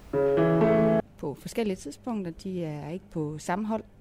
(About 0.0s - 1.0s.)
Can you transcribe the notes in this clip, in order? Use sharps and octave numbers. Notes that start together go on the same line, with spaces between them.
C#3
E3
A3